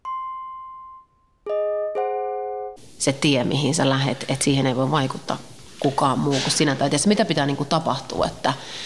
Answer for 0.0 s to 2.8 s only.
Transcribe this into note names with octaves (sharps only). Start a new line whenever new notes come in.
C6
G#4 D#5
G#4 C5 F#5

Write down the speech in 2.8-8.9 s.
se tie, mihin sä lähet, että siihen ei voi vaikuttaa kukaan muu kuin sinä. Tai mitä pitää niin kuin tapahtua, että,